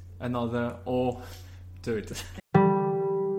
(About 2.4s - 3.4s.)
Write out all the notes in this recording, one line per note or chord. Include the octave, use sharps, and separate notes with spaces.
G3